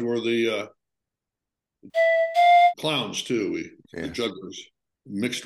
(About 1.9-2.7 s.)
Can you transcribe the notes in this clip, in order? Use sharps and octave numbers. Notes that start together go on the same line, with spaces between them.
E5
F5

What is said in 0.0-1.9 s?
we're the uh,